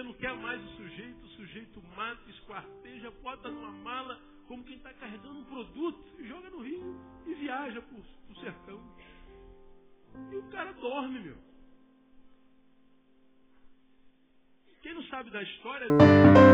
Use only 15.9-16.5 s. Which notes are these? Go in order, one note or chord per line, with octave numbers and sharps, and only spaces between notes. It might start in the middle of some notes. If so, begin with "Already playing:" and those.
Already playing: D3
G2 D4 D5
G2
C4 C5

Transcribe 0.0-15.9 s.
não quer mais o sujeito, o sujeito mata, esquarteja, bota numa mala, como quem está carregando um produto, e joga no rio e viaja para o sertão. E o cara dorme, meu. Quem não sabe da história,